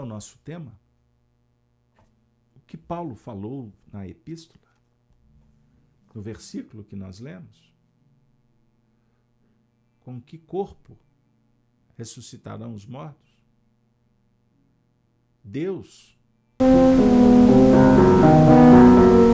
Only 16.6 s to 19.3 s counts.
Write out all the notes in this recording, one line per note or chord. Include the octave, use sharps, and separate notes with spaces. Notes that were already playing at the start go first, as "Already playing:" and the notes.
Already playing: C4
F3
G#3 B3
G#3
C3 C4
C#2
F#2 B3
D#3
D#3 B3
F#2
F#2 A#3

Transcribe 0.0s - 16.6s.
o nosso tema? O que Paulo falou na epístola? No versículo que nós lemos? Com que corpo ressuscitarão os mortos? Deus